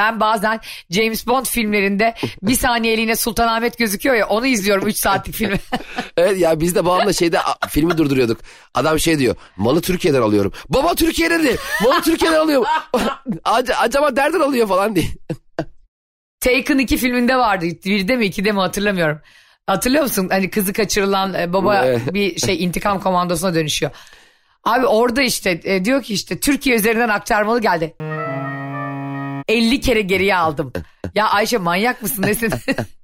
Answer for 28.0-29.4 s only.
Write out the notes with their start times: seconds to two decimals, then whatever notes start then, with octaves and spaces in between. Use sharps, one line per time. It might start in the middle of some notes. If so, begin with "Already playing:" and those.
Already playing: D#3
28.10 D#5
28.17 E5
28.31 C#3
28.44 D#5
28.73 D5
29.14 D#5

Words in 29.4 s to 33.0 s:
50 kere geriye aldım. ya Ayşe manyak mısın nesin?